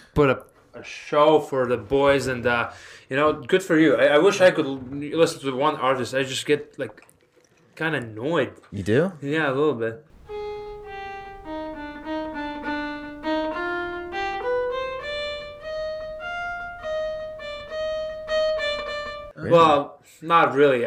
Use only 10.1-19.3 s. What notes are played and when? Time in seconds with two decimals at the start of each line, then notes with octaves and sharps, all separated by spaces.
10.27 G#4
10.86 G4
11.45 D#4
11.75 D4
12.05 D#4
12.34 D4
12.64 D4
13.23 D#4
13.53 F4
14.12 G4
14.42 B4
14.72 C5
15.01 D5
15.61 D#5
16.20 F5
16.80 D#5
17.39 D5
17.69 D#5
18.28 D#5
18.58 D5
18.88 D5